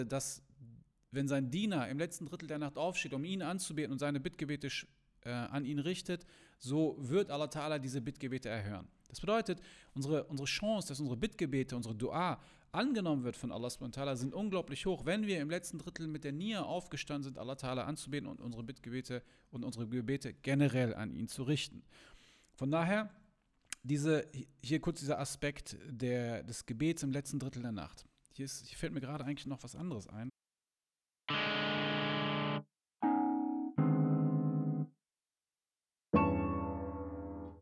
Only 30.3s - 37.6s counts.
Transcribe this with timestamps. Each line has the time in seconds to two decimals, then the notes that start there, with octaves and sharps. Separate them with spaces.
31.30 D3 G#3
33.02 B3 C#4 D#4 F#5 G#5
33.78 D3 D#3 G#3 B3 C4
36.13 E2 G2 C#4 A5 C#6 E7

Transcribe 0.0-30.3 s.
dass wenn sein Diener im letzten Drittel der Nacht aufsteht, um ihn anzubeten und seine Bittgebete äh, an ihn richtet, so wird Allah Ta'ala diese Bittgebete erhören. Das bedeutet, unsere, unsere Chance, dass unsere Bittgebete, unsere Dua angenommen wird von Allah Ta'ala, sind unglaublich hoch, wenn wir im letzten Drittel mit der Nia aufgestanden sind, Allah Ta'ala anzubeten und unsere Bittgebete und unsere Gebete generell an ihn zu richten. Von daher, diese, hier kurz dieser Aspekt der, des Gebets im letzten Drittel der Nacht. Hier, ist, hier fällt mir gerade eigentlich noch was anderes ein,